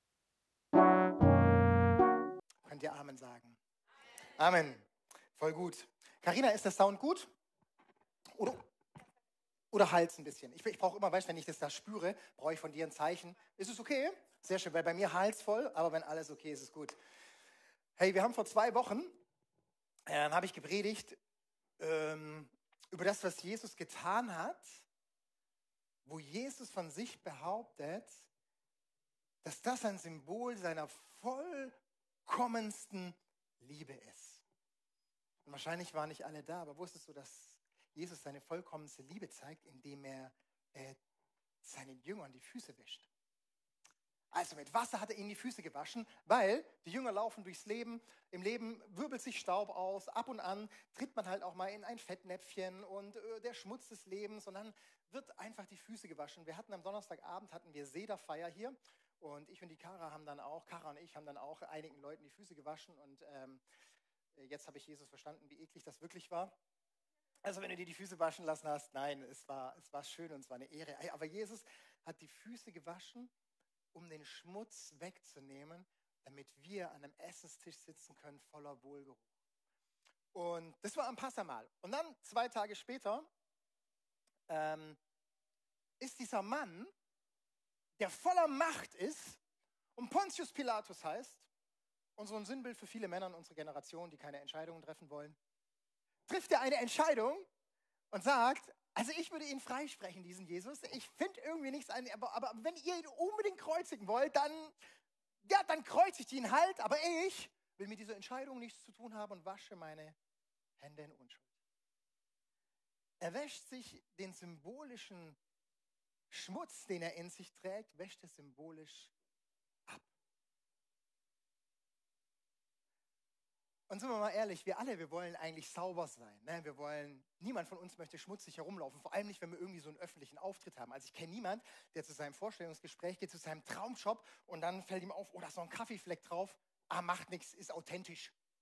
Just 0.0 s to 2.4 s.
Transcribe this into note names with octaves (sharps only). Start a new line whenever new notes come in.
F#3 D4 E4 F#4
F#2 B2 D#3 G#3 A#3 C#4
D4 F#4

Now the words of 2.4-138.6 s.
könnt ihr Amen sagen. Amen. Voll gut. Karina, ist der Sound gut? Oder, oder Hals ein bisschen? Ich, ich brauche immer, weißt wenn ich das da spüre, brauche ich von dir ein Zeichen. Ist es okay? Sehr schön, weil bei mir Hals voll, aber wenn alles okay ist, ist gut. Hey, wir haben vor zwei Wochen ähm, habe ich gepredigt ähm, über das, was Jesus getan hat, wo Jesus von sich behauptet, dass das ein Symbol seiner vollkommensten Liebe ist. Und wahrscheinlich waren nicht alle da, aber wusstest du, dass Jesus seine vollkommenste Liebe zeigt, indem er äh, seinen Jüngern die Füße wäscht? Also mit Wasser hat er ihnen die Füße gewaschen, weil die Jünger laufen durchs Leben. Im Leben wirbelt sich Staub aus. Ab und an tritt man halt auch mal in ein Fettnäpfchen und äh, der Schmutz des Lebens und dann wird einfach die Füße gewaschen. Wir hatten am Donnerstagabend hatten wir Sederfeier hier und ich und die Kara haben dann auch, Kara und ich haben dann auch einigen Leuten die Füße gewaschen und ähm, jetzt habe ich Jesus verstanden, wie eklig das wirklich war. Also wenn du dir die Füße waschen lassen hast, nein, es war, es war schön und es war eine Ehre. Aber Jesus hat die Füße gewaschen um den Schmutz wegzunehmen, damit wir an einem Essenstisch sitzen können voller Wohlgeruch. Und das war am Passamal. Und dann zwei Tage später ähm, ist dieser Mann, der voller Macht ist und Pontius Pilatus heißt, und so ein Sinnbild für viele Männer in unserer Generation, die keine Entscheidungen treffen wollen, trifft er eine Entscheidung und sagt, also ich würde ihn freisprechen, diesen Jesus. Ich finde irgendwie nichts an, aber, aber wenn ihr ihn unbedingt kreuzigen wollt, dann, ja, dann kreuzigt ihn halt, aber ich will mit dieser Entscheidung nichts zu tun haben und wasche meine Hände in Unschuld. Er wäscht sich den symbolischen Schmutz, den er in sich trägt, wäscht er symbolisch Und sind wir mal ehrlich, wir alle, wir wollen eigentlich sauber sein. Ne? Wir wollen, niemand von uns möchte schmutzig herumlaufen, vor allem nicht, wenn wir irgendwie so einen öffentlichen Auftritt haben. Also ich kenne niemanden, der zu seinem Vorstellungsgespräch geht, zu seinem Traumshop und dann fällt ihm auf, oh, da ist noch ein Kaffeefleck drauf. Ah, macht nichts, ist authentisch.